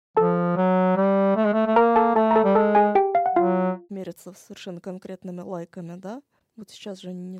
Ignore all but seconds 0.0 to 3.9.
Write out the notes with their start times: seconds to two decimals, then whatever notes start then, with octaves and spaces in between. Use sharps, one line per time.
0.17 F3 A4 A5
0.57 F#3
0.97 G3
1.36 A3
1.45 G#3
1.53 A3
1.66 A3
1.76 A#3 A#4 A#5
1.96 A4 A5
2.15 A3 A4 A5
2.31 A#5
2.36 A4 A5
2.44 G3
2.55 G#3 A4 A5
2.75 G#4 G#5
2.95 G4 G5
3.15 F5
3.26 F#5
3.35 F#3 F4 F5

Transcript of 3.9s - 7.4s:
мерится совершенно конкретными лайками, да. Вот сейчас же не